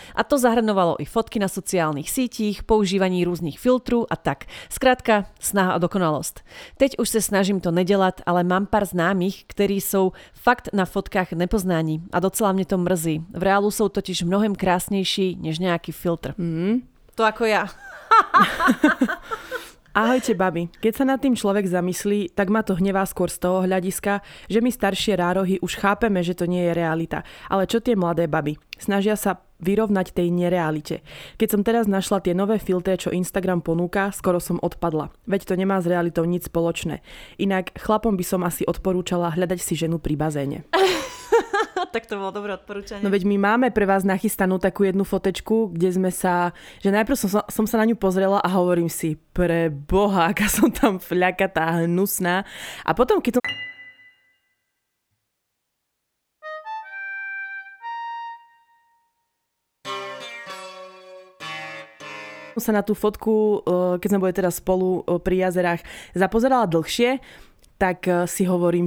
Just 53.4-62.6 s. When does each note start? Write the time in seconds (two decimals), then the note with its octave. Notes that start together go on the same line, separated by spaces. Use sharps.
53.45 B6 F7
56.44 D#5
56.66 A5
56.85 G5
57.83 A#5
59.85 C3 G3
60.20 A#3
60.46 F#3 C#5
61.40 A2 D#3
62.00 G#2 D3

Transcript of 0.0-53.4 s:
a to zahrnovalo i fotky na sociálních sítích, používání různých filtrů a tak. Zkrátka, snaha o dokonalost. Teď už se snažím to nedělat, ale mám pár známých, kteří jsou fakt na fotkách nepoznání a docela mě to mrzí. V reálu jsou totiž mnohem krásnější než nějaký filtr. Mm. To jako já. Ahojte, babi. Keď sa nad tým človek zamyslí, tak ma to hnevá skôr z toho hľadiska, že my staršie rárohy už chápeme, že to nie je realita. Ale čo tie mladé baby? Snažia sa vyrovnať tej nerealite. Keď som teraz našla tie nové filtre, čo Instagram ponúka, skoro som odpadla. Veď to nemá s realitou nič spoločné. Inak chlapom by som asi odporúčala hľadať si ženu pri bazéne. tak to bolo dobré odporúčanie. No veď my máme pre vás nachystanú takú jednu fotečku, kde sme sa, že najprv som, som sa na ňu pozrela a hovorím si, pre boha, aká som tam fľakatá, hnusná. A potom, keď